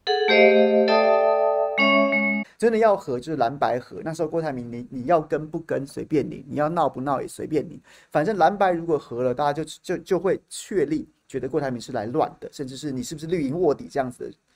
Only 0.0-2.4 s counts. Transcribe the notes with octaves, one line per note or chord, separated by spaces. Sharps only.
G#4 A4 F#5
A3 G4 C5 D#5 F5
A4 D5 E5 G5 A5 D#6
G#3 C#4 C#5 E5
G#3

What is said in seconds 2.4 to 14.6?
真的要合就是蓝白合，那时候郭台铭你你要跟不跟随便你，你要闹不闹也随便你，反正蓝白如果合了，大家就就就会确立。觉得郭台铭是来乱的，甚至是你是不是绿营卧底这样子的